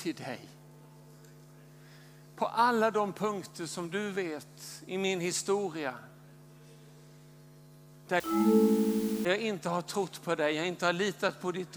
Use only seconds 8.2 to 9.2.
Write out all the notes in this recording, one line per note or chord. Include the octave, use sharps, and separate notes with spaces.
E4
G#3
A3
A4
C#4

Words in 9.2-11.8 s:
jag inte har trott på dig, jag inte har litat på ditt